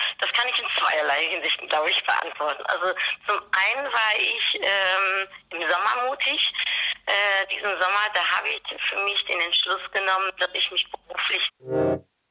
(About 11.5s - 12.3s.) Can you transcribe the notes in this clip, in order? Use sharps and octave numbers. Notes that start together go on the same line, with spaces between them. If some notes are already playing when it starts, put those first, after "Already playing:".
F#2 C3 D#3